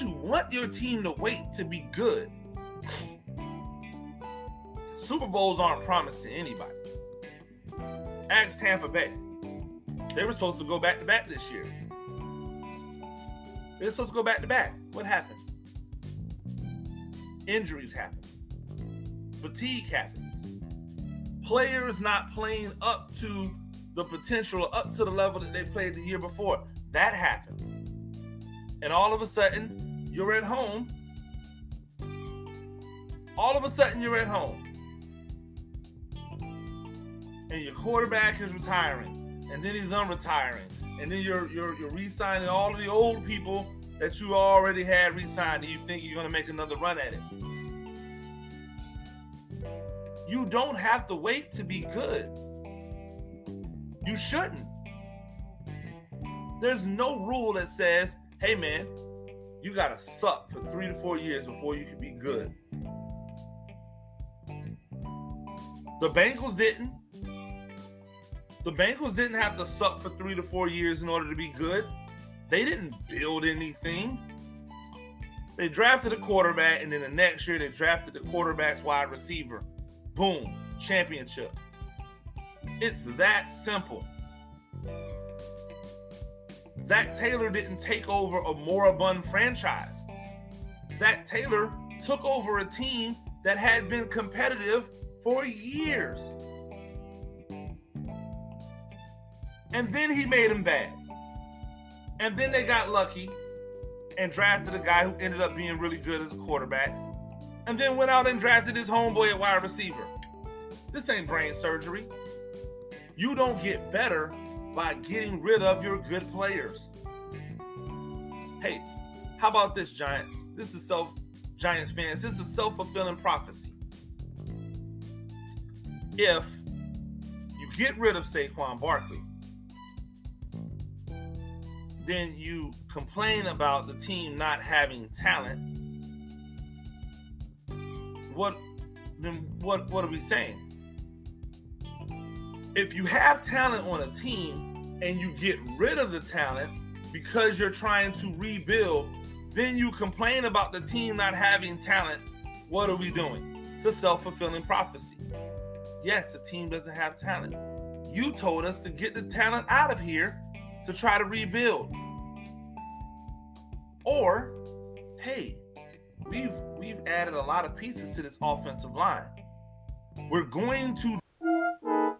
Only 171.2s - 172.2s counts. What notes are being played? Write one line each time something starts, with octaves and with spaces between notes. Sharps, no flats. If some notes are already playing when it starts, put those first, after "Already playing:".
E4 F5
A#3 D#4 G#4 A4 B4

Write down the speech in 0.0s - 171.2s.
you want your team to wait to be good? Super Bowls aren't promised to anybody. Ask Tampa Bay. They were supposed to go back to back this year. They're supposed to go back to back. What happened? Injuries happen. Fatigue happens. Players not playing up to the potential, up to the level that they played the year before. That happens. And all of a sudden, you're at home. All of a sudden, you're at home and your quarterback is retiring, and then he's unretiring, and then you're you're you're re-signing all of the old people that you already had re-signed, and you think you're gonna make another run at it. You don't have to wait to be good. You shouldn't. There's no rule that says, hey man, you gotta suck for three to four years before you can be good. The Bengals didn't. The Bengals didn't have to suck for three to four years in order to be good. They didn't build anything. They drafted a quarterback, and then the next year they drafted the quarterback's wide receiver. Boom, championship. It's that simple. Zac Taylor didn't take over a moribund franchise. Zac Taylor took over a team that had been competitive for years. And then he made him bad. And then they got lucky and drafted a guy who ended up being really good as a quarterback. And then went out and drafted his homeboy at wide receiver. This ain't brain surgery. You don't get better by getting rid of your good players. Hey, how about this, Giants? This is self Giants fans. This is a self-fulfilling prophecy. If you get rid of Saquon Barkley, then you complain about the team not having talent. What then what what are we saying? If you have talent on a team and you get rid of the talent because you're trying to rebuild, then you complain about the team not having talent. What are we doing? It's a self-fulfilling prophecy. Yes, the team doesn't have talent. You told us to get the talent out of here to try to rebuild. Or, hey, we've we've added a lot of pieces to this offensive line. We're going to